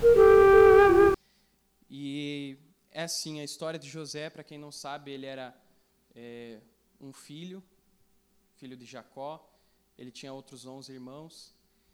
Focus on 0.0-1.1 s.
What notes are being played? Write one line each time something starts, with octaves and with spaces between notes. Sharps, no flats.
A#4
G4 A4
A4
F4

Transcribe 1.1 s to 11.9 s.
E é assim, a história de José, para quem não sabe, ele era é, um filho, filho de Jacó, ele tinha outros onze irmãos,